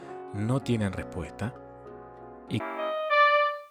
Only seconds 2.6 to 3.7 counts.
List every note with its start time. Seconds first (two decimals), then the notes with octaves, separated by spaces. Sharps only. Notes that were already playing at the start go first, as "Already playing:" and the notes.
Already playing: A#3 C#4 E4 G4
2.74 D#5
3.10 D5